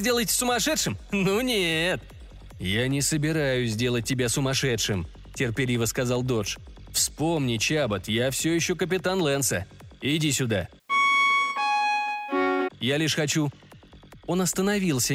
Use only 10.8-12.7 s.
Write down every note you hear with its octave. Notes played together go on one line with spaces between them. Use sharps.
C#6
G#5
C#4 F#4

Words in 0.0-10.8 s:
сделаете сумасшедшим? Ну нет!» «Я не собираюсь сделать тебя сумасшедшим»,– терпеливо сказал Додж. «Вспомни, Чабот, я все еще капитан Лэнса. Иди сюда,